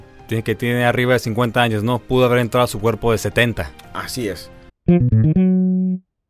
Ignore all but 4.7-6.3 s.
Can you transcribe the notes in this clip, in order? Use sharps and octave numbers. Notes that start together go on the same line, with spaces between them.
F3
B2
A2
D#3
F#3